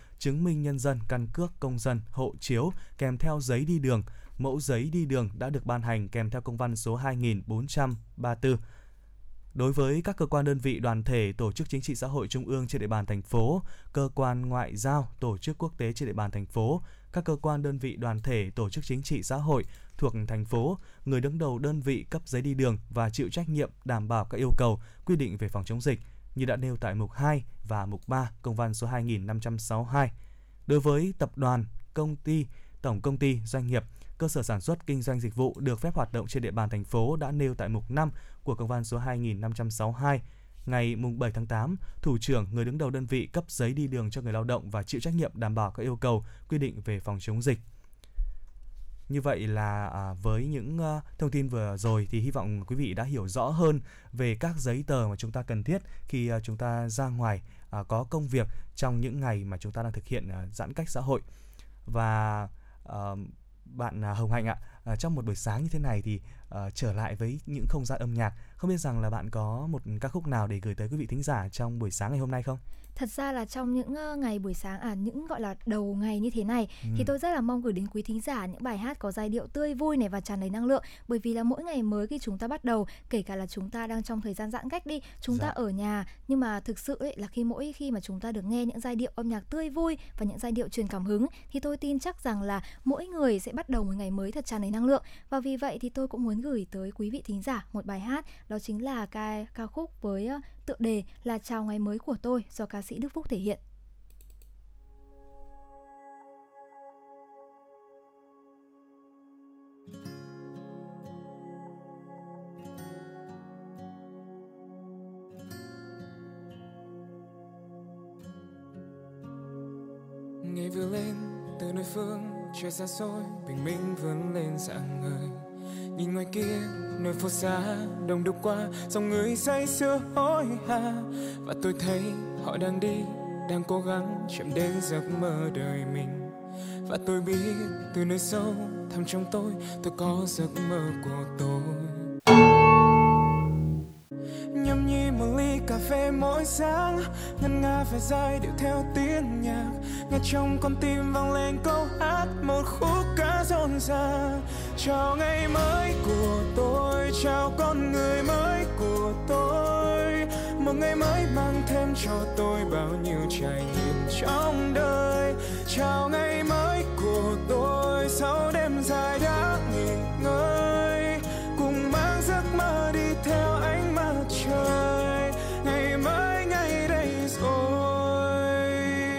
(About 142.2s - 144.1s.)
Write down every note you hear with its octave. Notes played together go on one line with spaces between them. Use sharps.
D#2 A#2 A4 C#6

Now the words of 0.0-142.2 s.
chứng minh nhân dân, căn cước công dân, hộ chiếu kèm theo giấy đi đường, mẫu giấy đi đường đã được ban hành kèm theo công văn số 2434. Đối với các cơ quan đơn vị đoàn thể, tổ chức chính trị xã hội trung ương trên địa bàn thành phố, cơ quan ngoại giao, tổ chức quốc tế trên địa bàn thành phố, các cơ quan đơn vị đoàn thể, tổ chức chính trị xã hội thuộc thành phố, người đứng đầu đơn vị cấp giấy đi đường và chịu trách nhiệm đảm bảo các yêu cầu quy định về phòng chống dịch như đã nêu tại mục 2 và mục 3 công văn số 2562. Đối với tập đoàn, công ty, tổng công ty, doanh nghiệp, cơ sở sản xuất kinh doanh dịch vụ được phép hoạt động trên địa bàn thành phố đã nêu tại mục 5 của công văn số 2562 ngày 7 tháng 8, thủ trưởng người đứng đầu đơn vị cấp giấy đi đường cho người lao động và chịu trách nhiệm đảm bảo các yêu cầu quy định về phòng chống dịch. Như vậy là à, với những à, thông tin vừa rồi thì hy vọng quý vị đã hiểu rõ hơn về các giấy tờ mà chúng ta cần thiết khi à, chúng ta ra ngoài à, có công việc trong những ngày mà chúng ta đang thực hiện à, giãn cách xã hội. Và à, bạn à, Hồng Hạnh ạ, à, trong một buổi sáng như thế này thì uh, trở lại với những không gian âm nhạc. Không biết rằng là bạn có một ca khúc nào để gửi tới quý vị thính giả trong buổi sáng ngày hôm nay không? thật ra là trong những uh, ngày buổi sáng à những gọi là đầu ngày như thế này ừ. thì tôi rất là mong gửi đến quý thính giả những bài hát có giai điệu tươi vui này và tràn đầy năng lượng bởi vì là mỗi ngày mới khi chúng ta bắt đầu kể cả là chúng ta đang trong thời gian giãn cách đi chúng dạ. ta ở nhà nhưng mà thực sự ấy là khi mỗi khi mà chúng ta được nghe những giai điệu âm nhạc tươi vui và những giai điệu truyền cảm hứng thì tôi tin chắc rằng là mỗi người sẽ bắt đầu một ngày mới thật tràn đầy năng lượng và vì vậy thì tôi cũng muốn gửi tới quý vị thính giả một bài hát, đó chính là ca ca khúc với ờ, tựa đề là chào ngày mới của tôi do ca sĩ Đức Phúc thể hiện. Trời xa xôi, bình minh vươn lên dạng người. Nhìn ngoài kia, nơi phố xa, đông đúc qua dòng người say sưa hối hả. Và tôi thấy họ đang đi, đang cố gắng chạm đến giấc mơ đời mình. Và tôi biết từ nơi sâu, thẳm trong tôi tôi có giấc mơ của tôi